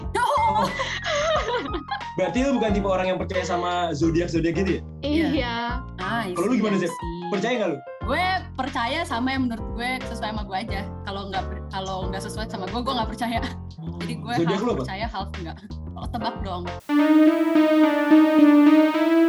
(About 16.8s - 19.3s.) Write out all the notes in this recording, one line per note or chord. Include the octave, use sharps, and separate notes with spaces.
D4
D#4
E4
D#4
D4
D#4
D4
D#4
E4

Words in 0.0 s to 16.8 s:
Oh. Berarti lu bukan tipe orang yang percaya sama zodiak-zodiak gitu ya? Iya. Iya. Ah, Kalau lu gimana, sih. Percaya gak lu? Gue percaya sama yang menurut gue sesuai sama gue aja. Kalau nggak kalau nggak sesuai sama gue, gue nggak percaya. Jadi gue Zodiak half percaya, half enggak. Lo tebak dong.